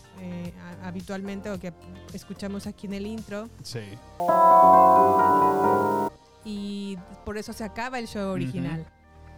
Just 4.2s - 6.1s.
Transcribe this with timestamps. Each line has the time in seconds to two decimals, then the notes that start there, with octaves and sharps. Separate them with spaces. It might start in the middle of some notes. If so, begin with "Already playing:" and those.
Already playing: F3
4.28 F#3 E4
4.51 F#4
4.62 F#2
4.73 C5
4.95 G2 B4
5.19 A#4
5.30 D3
5.41 B4
5.64 G#2 A#4